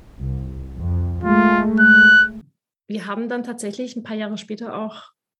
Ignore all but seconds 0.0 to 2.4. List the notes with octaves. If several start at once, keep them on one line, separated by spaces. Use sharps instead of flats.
C2
F2
G#3 A3 F4
F#6